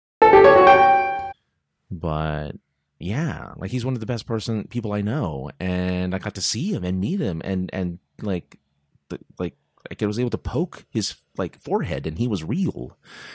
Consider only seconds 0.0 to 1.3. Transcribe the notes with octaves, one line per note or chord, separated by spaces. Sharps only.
A4
G4
C#5
F#4
G5